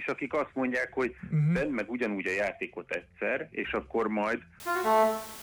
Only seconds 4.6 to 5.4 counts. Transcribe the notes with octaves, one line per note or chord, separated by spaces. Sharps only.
F4
F#4
A3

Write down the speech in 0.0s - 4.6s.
akik azt mondják, hogy uh-huh. vedd meg ugyanúgy a játékot egyszer, és akkor majd